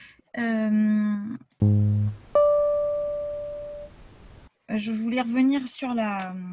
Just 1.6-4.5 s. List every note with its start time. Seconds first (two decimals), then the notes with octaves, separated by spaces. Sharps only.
1.62 G#2
2.35 D5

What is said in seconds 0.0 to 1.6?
Euh,